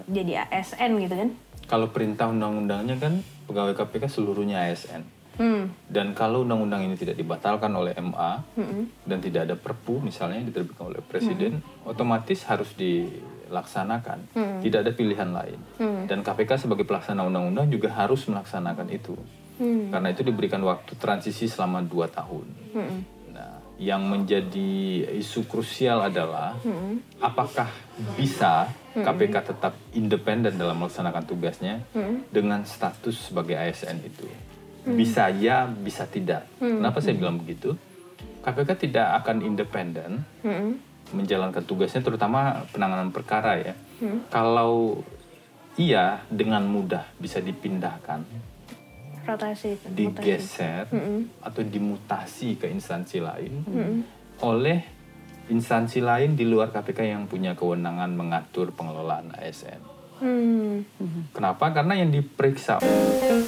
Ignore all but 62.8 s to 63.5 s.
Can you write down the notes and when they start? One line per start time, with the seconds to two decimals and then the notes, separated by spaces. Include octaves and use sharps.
62.82 F#2 D#3 G#3 C4
63.22 C4
63.30 A#3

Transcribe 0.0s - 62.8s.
jadi ASN gitu kan? Kalau perintah undang-undangnya kan pegawai KPK seluruhnya ASN. Hmm. Dan kalau undang-undang ini tidak dibatalkan oleh MA dan tidak ada perpu misalnya yang diterbitkan oleh presiden, otomatis harus dilaksanakan. Tidak ada pilihan lain. Dan KPK sebagai pelaksana undang-undang juga harus melaksanakan itu. Karena itu diberikan waktu transisi selama dua tahun. Nah, yang menjadi isu krusial adalah apakah bisa KPK tetap independen dalam melaksanakan tugasnya dengan status sebagai ASN itu. Bisa ya, bisa tidak. Kenapa saya bilang begitu? KPK tidak akan independen menjalankan tugasnya, terutama penanganan perkara ya. Kalau iya dengan mudah bisa dipindahkan, Rotasi digeser atau dimutasi ke instansi lain oleh instansi lain di luar KPK yang punya kewenangan mengatur pengelolaan ASN. Hmm. Kenapa? Karena yang diperiksa